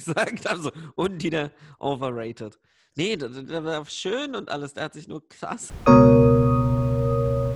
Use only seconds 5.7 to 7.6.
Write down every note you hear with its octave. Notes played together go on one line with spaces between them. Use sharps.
C#2 B2 A#4 C#5 D#6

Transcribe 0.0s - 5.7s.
gesagt haben. So, und wieder overrated. Nee, der, war schön und alles. Der hat sich nur krass